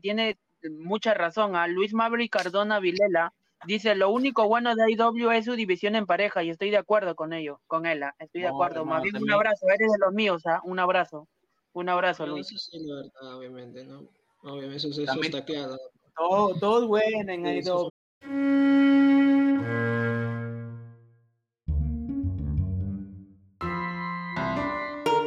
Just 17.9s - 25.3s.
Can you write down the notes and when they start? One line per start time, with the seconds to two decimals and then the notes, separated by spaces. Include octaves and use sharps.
18.27 C#4
19.59 A#2
21.68 D2
21.81 A#3
22.09 C#4
22.23 F#2
22.38 D2
22.57 F#2
22.80 G2
23.61 F3 B5 C6 E6
24.37 C2
24.56 D4
25.06 A#4